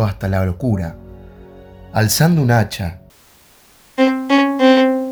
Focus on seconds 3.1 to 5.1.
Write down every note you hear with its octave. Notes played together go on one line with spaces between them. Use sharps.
C4
C#4
C4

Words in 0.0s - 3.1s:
hasta la locura. Alzando un hacha